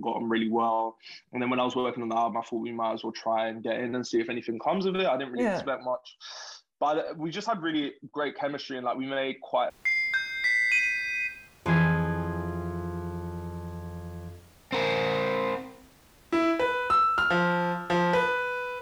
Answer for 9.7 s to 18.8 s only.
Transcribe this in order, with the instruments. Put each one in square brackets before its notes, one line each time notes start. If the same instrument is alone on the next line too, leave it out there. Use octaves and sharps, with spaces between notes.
[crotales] C7
G6
B6
D#7
[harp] F2 E3 F4 G#4 G#6
[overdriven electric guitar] C4 A#4
[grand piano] E4
B4
E6
F6
F3
F3
B4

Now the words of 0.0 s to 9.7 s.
got on really well. And then when I was working on the album, I thought we might as well try and get in and see if anything comes of it. I didn't really yeah. expect much. But we just had really great chemistry and like we made quite